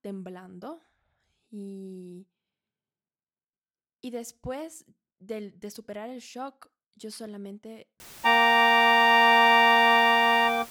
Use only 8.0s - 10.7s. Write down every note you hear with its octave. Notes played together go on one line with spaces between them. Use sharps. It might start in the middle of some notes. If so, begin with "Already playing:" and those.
A#3 G5 A#5 D6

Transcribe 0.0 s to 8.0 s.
temblando y, y después de, de superar el shock, yo solamente